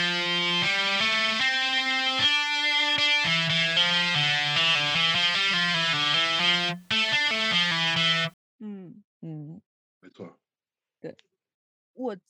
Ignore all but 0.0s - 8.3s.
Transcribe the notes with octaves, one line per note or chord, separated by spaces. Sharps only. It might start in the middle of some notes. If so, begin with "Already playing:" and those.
Already playing: F3
G3
A3
C4
D4
D4
E3
E3
F3
D3
E3
D3
E3
F3
G3
F3
E3
D3
E3
F3
A3
D4
A3
F3
E3
E3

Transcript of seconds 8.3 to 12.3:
嗯，嗯，没错，对我